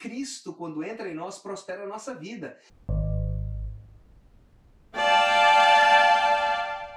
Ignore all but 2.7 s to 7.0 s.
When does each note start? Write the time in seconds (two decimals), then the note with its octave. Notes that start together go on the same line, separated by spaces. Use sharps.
2.89 G#1
4.95 D5 F5 G5 A5